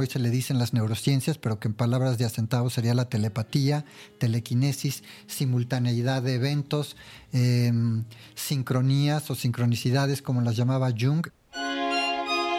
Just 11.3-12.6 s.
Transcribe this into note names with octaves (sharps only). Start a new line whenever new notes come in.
C#4 F4 G#4 F#6
F6
F4 G#4 D#6